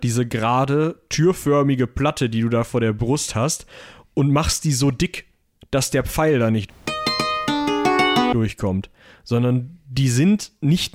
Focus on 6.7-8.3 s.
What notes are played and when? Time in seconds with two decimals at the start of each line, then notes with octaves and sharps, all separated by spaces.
6.87 D#5
7.06 C6
7.19 D#5
7.48 D4
7.67 G#4
7.85 F#4
7.99 F#5
8.16 B3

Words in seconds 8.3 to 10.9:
durchkommt, sondern die sind nicht